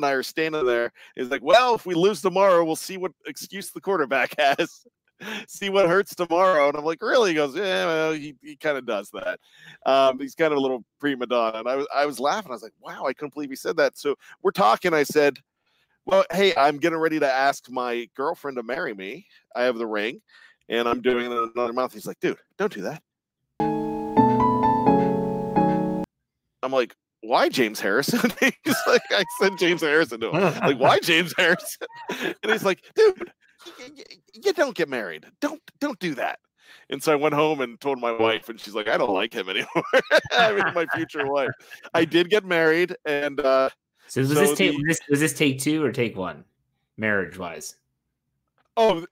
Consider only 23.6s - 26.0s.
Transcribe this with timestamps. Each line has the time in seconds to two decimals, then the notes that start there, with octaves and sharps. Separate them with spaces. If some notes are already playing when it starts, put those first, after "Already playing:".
Already playing: D#3 A3 G#5
24.17 B2 A3 A5
24.40 B5
24.63 A5
24.86 C#3 F#3 A3 G#5
25.56 D#3 F#3 A3 G#5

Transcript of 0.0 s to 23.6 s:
I are standing there. He's like, "Well, if we lose tomorrow, we'll see what excuse the quarterback has." see what hurts tomorrow. And I'm like, really? He goes, yeah, well, he, he kind of does that. Um, he's kind of a little prima donna. And I was, I was laughing. I was like, wow, I couldn't believe he said that. So we're talking. I said, well, hey, I'm getting ready to ask my girlfriend to marry me. I have the ring and I'm doing it in another month. He's like, dude, don't do that.